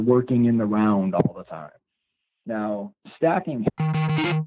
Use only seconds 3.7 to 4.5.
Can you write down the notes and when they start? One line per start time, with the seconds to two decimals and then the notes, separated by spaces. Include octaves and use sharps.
3.80 D#3
3.94 D#3
4.09 D#3
4.18 D#4
4.24 D#3 F4